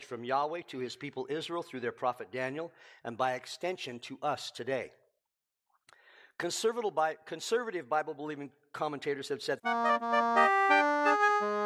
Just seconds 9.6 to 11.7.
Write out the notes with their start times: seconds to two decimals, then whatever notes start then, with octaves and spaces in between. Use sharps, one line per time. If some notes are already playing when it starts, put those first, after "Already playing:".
9.65 A#3 F#5
9.84 D#5
9.89 D5
10.01 A#3
10.12 D5
10.36 G4 D#5
10.70 D4 G5
11.05 G#4 A5
11.22 G#5
11.41 G#3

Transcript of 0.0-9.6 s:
from Yahweh to his people Israel through their prophet Daniel, and by extension to us today. Conservative Bible believing commentators have said